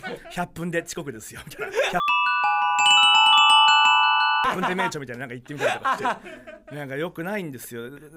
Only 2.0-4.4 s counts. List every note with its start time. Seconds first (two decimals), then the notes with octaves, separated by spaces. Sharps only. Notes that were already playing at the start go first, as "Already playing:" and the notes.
Already playing: D6
2.08 B5 E7
2.26 F#6
2.44 G#5
2.62 B5
2.79 G#5 E7
2.86 F#7
2.91 E7
2.97 E6
3.03 F#7
3.14 A5 E7
3.26 F#7
3.33 D6 E7
3.50 A5 F#7
3.68 F#6 E7
3.85 B5 E7
4.03 F#6
4.20 F#6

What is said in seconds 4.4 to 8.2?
100分で名著みたいななんか言ってみたりとかして。なんかよくないんですよ。